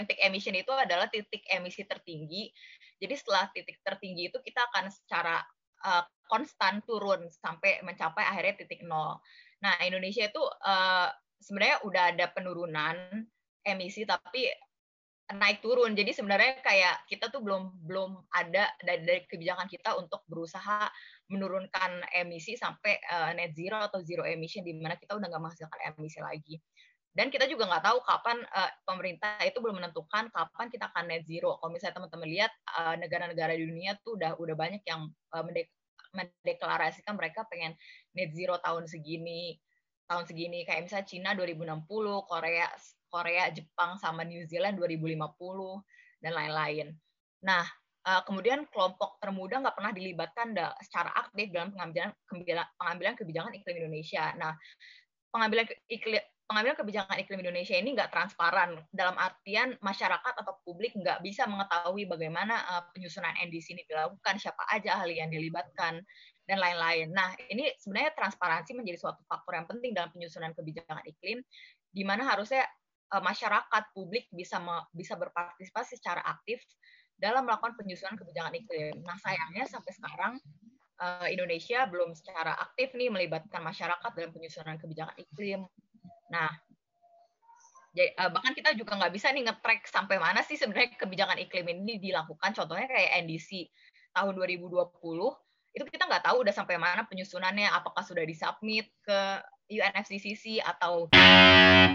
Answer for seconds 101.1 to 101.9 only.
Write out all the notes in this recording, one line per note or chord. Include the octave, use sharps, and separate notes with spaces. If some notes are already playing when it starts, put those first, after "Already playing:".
F#2 F#3